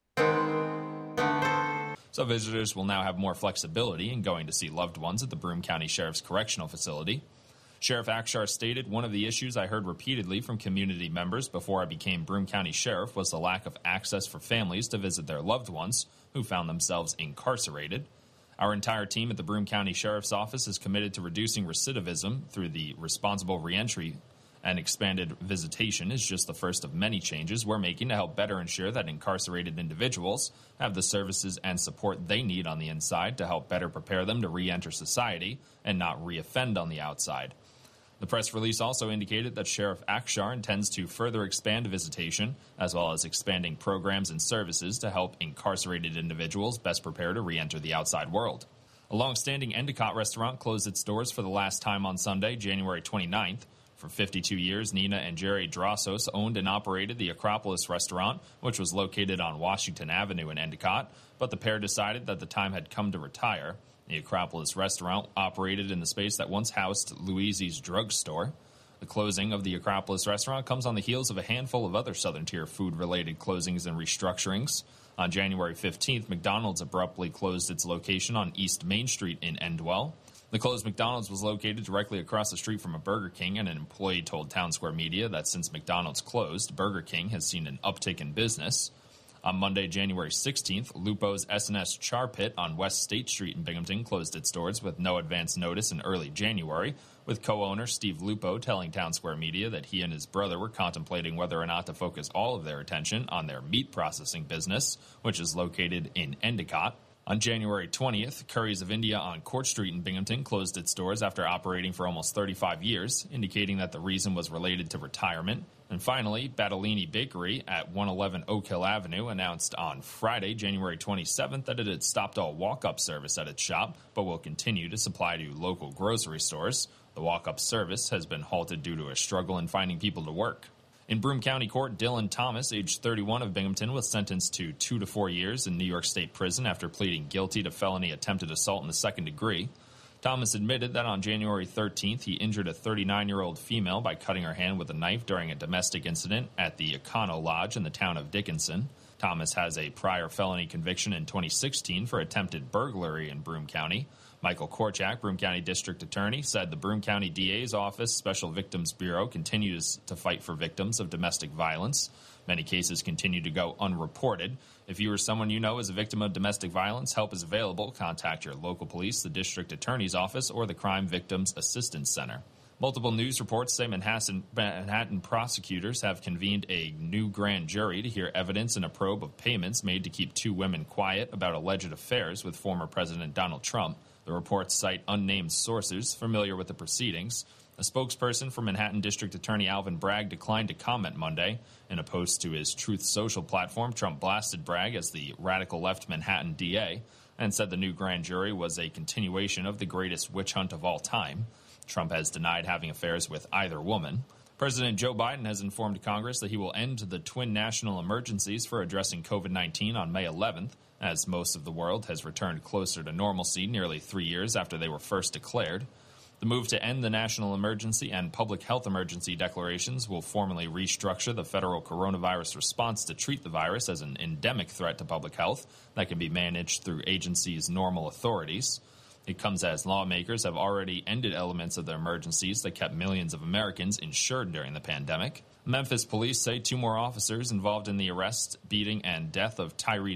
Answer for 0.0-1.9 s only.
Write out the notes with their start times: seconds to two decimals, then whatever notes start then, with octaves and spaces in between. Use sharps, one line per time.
0.17 D#3 G#3 B3 C4
1.17 D3 A3 B3
1.42 A4 C5